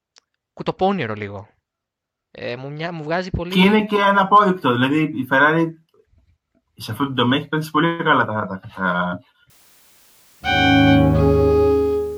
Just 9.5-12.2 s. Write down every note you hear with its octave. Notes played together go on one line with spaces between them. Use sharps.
D#2 G#2 C#4 F#5 G5
G#4